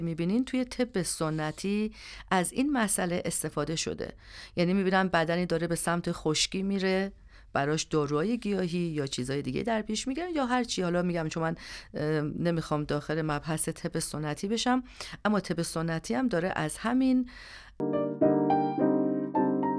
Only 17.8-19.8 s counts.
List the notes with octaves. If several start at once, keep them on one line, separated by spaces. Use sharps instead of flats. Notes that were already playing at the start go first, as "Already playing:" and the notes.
Already playing: D3 G3 A#3 D#4
D5
D3 G3 A#3 D#4 D#5
G5
D3 G3 C4 D#4
D3 G3 C4 D#4 A5
A#5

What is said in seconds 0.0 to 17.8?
می‌بینین توی طب سنتی از این مسئله استفاده شده. یعنی می‌بینن بدنی داره به سمت خشکی میره براش داروهای گیاهی یا چیزای دیگه در پیش می‌گیرن یا هر چی. حالا میگم چون من نمی‌خوام داخل مبحث طب سنتی بشم اما طب سنتی هم داره از همین